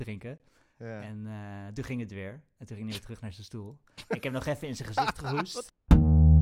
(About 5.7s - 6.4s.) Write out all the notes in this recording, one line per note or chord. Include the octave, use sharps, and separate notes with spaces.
D#2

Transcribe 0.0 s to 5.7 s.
drinken. Ja. En eh, toen ging het weer. En toen ging hij weer terug naar zijn stoel. Ik heb nog even in zijn gezicht Wat gehoest.